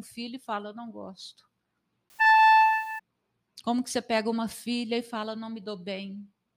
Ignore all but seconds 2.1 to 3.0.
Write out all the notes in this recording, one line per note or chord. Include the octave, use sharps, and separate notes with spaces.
A5